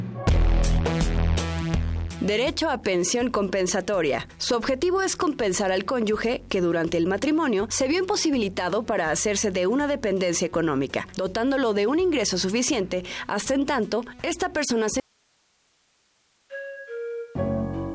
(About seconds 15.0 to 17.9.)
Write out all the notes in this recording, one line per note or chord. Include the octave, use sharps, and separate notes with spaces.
C#5
A#4
F#1 A3 C#5
E4